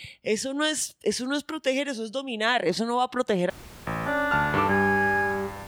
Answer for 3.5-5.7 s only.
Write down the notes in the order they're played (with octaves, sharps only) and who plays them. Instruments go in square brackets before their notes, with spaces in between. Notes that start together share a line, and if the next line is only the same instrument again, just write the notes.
[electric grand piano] A1
[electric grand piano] C#4 D5 [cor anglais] D4
[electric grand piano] D2 A5 F6
[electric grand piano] G2 D6 [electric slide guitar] D#3 A4
[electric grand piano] G2 [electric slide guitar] G3 [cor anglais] G#5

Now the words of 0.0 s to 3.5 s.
Eso no es, eso no es proteger, eso es dominar, eso no va a proteger